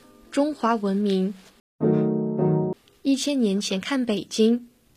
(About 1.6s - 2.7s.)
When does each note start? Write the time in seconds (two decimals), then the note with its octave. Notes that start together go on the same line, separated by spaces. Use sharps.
1.81 D#3 F#3 A3 D#4
2.38 D#3 F#3 A3 D#4